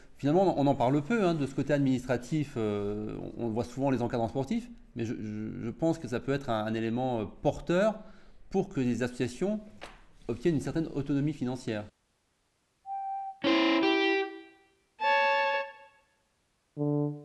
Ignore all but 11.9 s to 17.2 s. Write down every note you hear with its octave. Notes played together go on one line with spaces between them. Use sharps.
G5
C#4 E4 C5
G4
C#5 A5
D3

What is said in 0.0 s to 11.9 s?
finalement, on en parle peu hein, de ce côté administratif. on voit souvent les encadrants sportifs, mais je, pense que ça peut être un, élément porteur pour que les associations obtiennent une certaine autonomie financière.